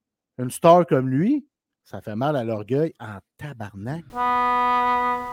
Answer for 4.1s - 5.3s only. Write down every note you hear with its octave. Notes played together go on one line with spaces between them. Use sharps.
B3